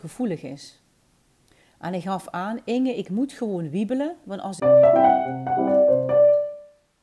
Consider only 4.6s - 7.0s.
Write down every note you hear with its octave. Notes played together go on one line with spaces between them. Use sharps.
C3 D5
E5
G3 C4 E4 G5
F#5
C3
F#5
G3 C4 E4
D5
C3 C5
D5